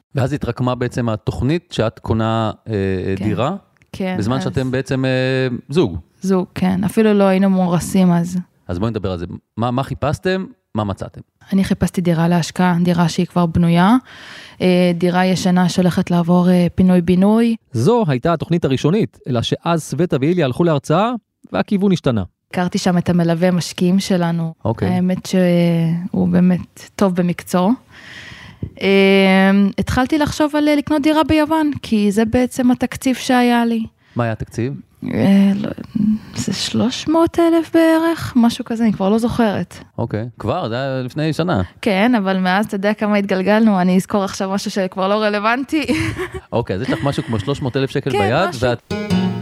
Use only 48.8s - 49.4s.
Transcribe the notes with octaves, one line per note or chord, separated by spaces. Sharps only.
G#3 G#4
A#2 F#3 F#4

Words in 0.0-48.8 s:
ואז התרקמה בעצם התוכנית שאת קונה אה, כן. דירה, כן, בזמן אז שאתם בעצם אה, זוג. זוג, כן, אפילו לא היינו מאורסים אז. אז בואי נדבר על זה. מה, מה חיפשתם? מה מצאתם? אני חיפשתי דירה להשקעה, דירה שהיא כבר בנויה, אה, דירה ישנה שהולכת לעבור אה, פינוי-בינוי. זו הייתה התוכנית הראשונית, אלא שאז סווטה ואיליה הלכו להרצאה, והכיוון השתנה. הכרתי שם את המלווה משקיעים שלנו. אוקיי. האמת שהוא באמת טוב במקצועו. אה, התחלתי לחשוב על לקנות דירה ביוון, כי זה בעצם התקציב שהיה לי. מה היה התקציב? אה, לא, זה 300 אלף בערך, משהו כזה, אני כבר לא זוכרת. אוקיי, כבר, זה היה לפני שנה. כן, אבל מאז אתה יודע כמה התגלגלנו, אני אזכור עכשיו משהו שכבר לא רלוונטי. אוקיי, אז יש לך משהו כמו 300 אלף שקל כן, ביד, משהו ואת...